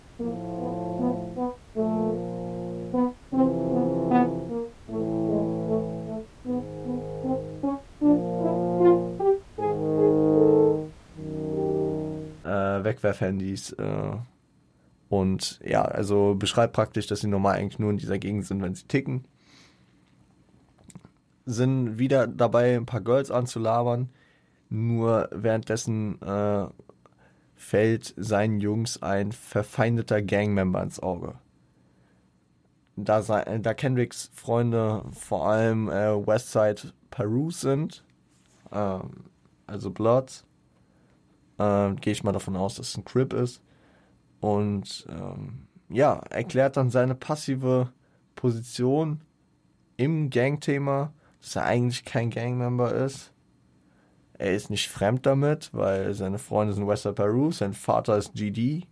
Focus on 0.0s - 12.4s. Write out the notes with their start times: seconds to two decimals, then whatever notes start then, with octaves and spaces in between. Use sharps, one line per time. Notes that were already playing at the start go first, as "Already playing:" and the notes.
0.20 A2 F3 A#3
0.59 B3
0.99 B3
1.37 B3
1.77 A#2 F3 A3
2.94 B3
3.33 F2 C3 E3 C4
3.72 B3
4.11 B3
4.50 A#3
4.90 A2 E3 A3
5.28 G#3
5.68 A3
6.07 A3
6.46 G#2 D#3 B3
6.86 B3
7.24 C4
7.64 C#4
8.02 A#2 F3 D4
8.41 E4
8.81 F4
9.20 G4
9.59 G#2 D#3 G#4
9.98 G#4
10.37 A4
11.15 F#2 D#3
11.54 G4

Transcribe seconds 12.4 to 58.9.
Wegwerfhandys. Äh, und ja, also beschreibt praktisch, dass sie normal eigentlich nur in dieser Gegend sind, wenn sie ticken. Sind wieder dabei, ein paar Girls anzulabern. Nur währenddessen äh, fällt seinen Jungs ein verfeindeter Gangmember ins Auge. Da, da Kendricks Freunde vor allem äh, Westside Peru sind, ähm, also Bloods, Äh, Gehe ich mal davon aus, dass es ein Crip ist. Und ähm, ja, erklärt dann seine passive Position im Gang-Thema, dass er eigentlich kein Gangmember ist. Er ist nicht fremd damit, weil seine Freunde sind Wester Peru, sein Vater ist GD,